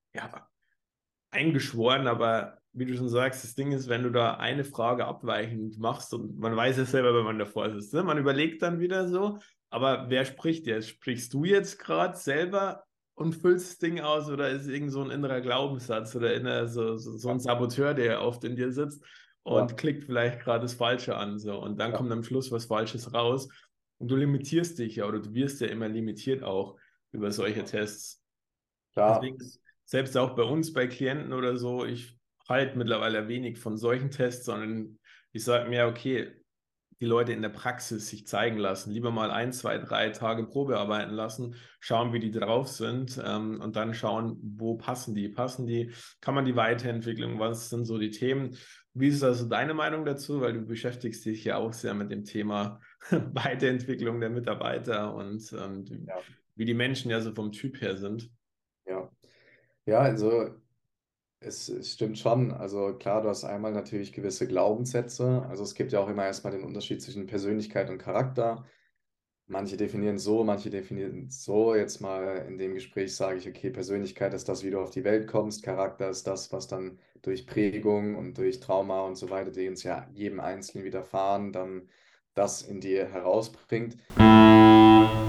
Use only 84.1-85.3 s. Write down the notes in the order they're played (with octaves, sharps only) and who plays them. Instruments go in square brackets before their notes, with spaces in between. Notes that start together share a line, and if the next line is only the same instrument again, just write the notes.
[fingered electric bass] A2